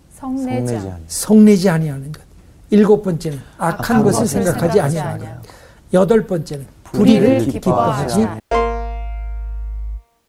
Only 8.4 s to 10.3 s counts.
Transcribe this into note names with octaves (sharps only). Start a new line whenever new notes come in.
G#1 A#3 C6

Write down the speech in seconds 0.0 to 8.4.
성내지 않 성내지 아니하는 것. 일곱 번째는 악한 악한 것을 것을 생각하지 아니하는 것. 여덟 번째는 불의를 기뻐하지 기뻐하지